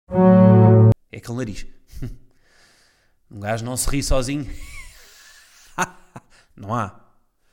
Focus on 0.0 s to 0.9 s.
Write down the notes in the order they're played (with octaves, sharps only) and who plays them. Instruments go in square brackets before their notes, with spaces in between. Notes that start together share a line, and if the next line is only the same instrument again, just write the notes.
[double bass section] A2 F#3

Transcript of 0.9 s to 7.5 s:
É aquele nariz. Um gajo não se ri sozinho. Não há.